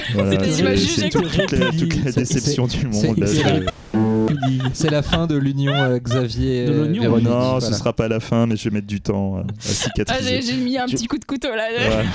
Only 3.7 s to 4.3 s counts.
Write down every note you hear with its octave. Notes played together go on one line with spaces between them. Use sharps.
A2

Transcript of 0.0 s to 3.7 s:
Voilà, C'était- il m'a c'est- jugé toute, la, toute la déception du monde.